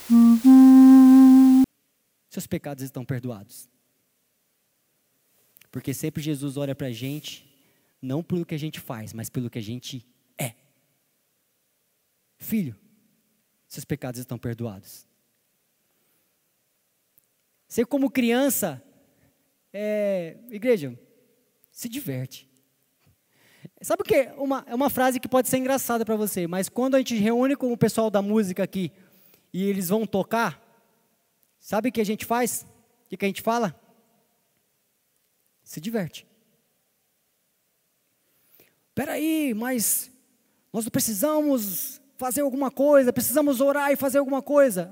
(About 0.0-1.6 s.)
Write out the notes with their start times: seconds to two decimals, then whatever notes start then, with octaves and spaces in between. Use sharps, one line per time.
0.09 A#3
0.44 C4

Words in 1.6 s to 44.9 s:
Seus pecados estão perdoados. Porque sempre Jesus olha para a gente, não pelo que a gente faz, mas pelo que a gente é. Filho, seus pecados estão perdoados. Você, como criança, é, igreja, se diverte. Sabe o que? Uma, é uma frase que pode ser engraçada para você, mas quando a gente reúne com o pessoal da música aqui e eles vão tocar, sabe o que a gente faz? O que a gente fala? Se diverte. Peraí, mas nós precisamos fazer alguma coisa, precisamos orar e fazer alguma coisa.